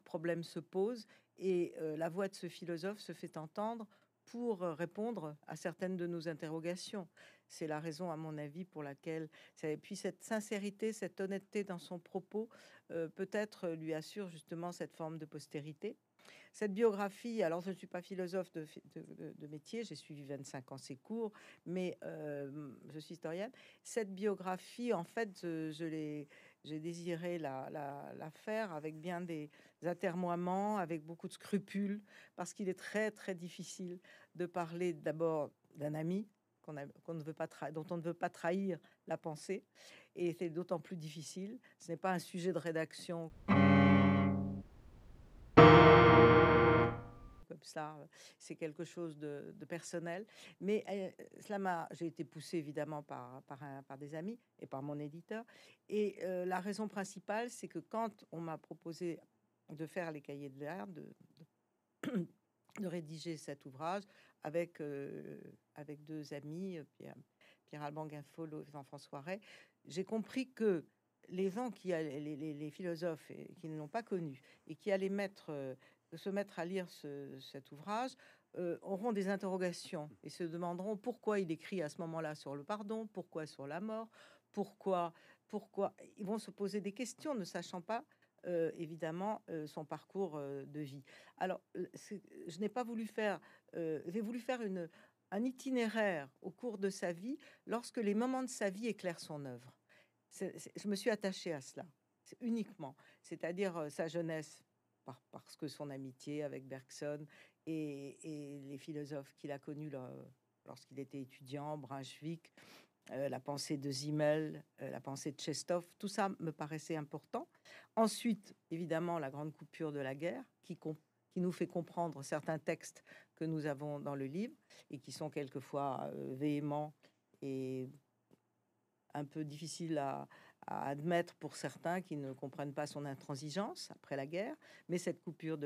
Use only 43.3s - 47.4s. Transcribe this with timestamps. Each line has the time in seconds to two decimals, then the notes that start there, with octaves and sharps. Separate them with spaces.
43.49 G2 C#3
45.57 F1 A#2 D#3 E3 A#3 E4